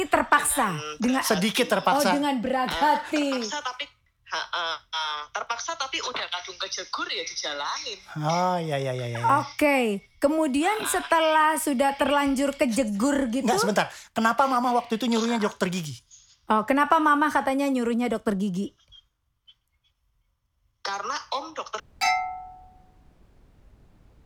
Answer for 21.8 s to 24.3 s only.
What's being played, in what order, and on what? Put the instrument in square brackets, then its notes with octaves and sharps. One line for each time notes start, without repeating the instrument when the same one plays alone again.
[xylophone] F#5 G5 A5 E6 B6 C7